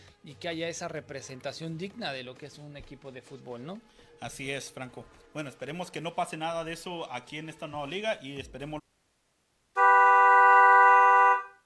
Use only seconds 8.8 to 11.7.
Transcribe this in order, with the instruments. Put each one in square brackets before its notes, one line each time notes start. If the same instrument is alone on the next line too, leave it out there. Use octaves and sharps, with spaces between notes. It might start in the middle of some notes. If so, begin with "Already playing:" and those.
[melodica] G4 B4